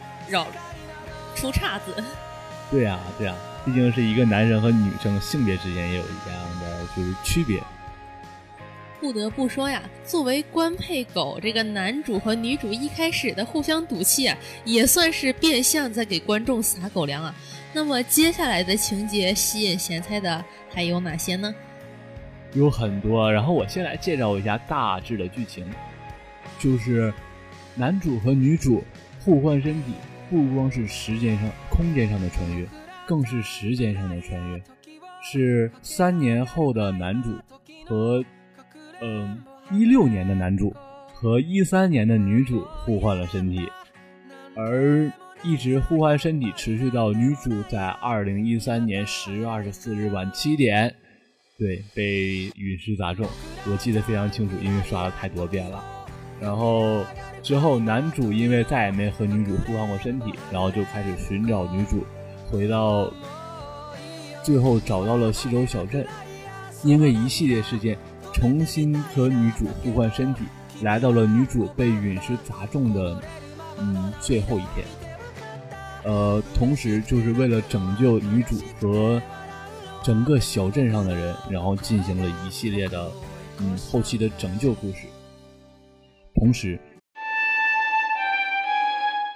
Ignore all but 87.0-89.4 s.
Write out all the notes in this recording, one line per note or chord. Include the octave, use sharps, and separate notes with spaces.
A5
G5
G#5